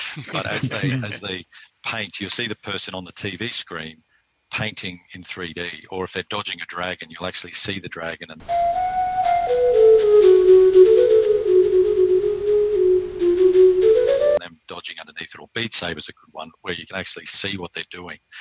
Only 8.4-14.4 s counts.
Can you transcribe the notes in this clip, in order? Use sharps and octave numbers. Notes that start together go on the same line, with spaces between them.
F5
F#5
F5
B4
A4
A4
G#4
F#4
F#4
F#4
A4
B4
A4
A4
G#4
F#4
G#4
F#4
G#4
F#4
F#4
G#4
G#4
G#4
F#4
F4
F#4
F#4
A4
B4
C#5
D5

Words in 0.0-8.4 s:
but as they as they paint, you'll see the person on the TV screen painting in 3D, or if they're dodging a dragon, you'll actually see the dragon and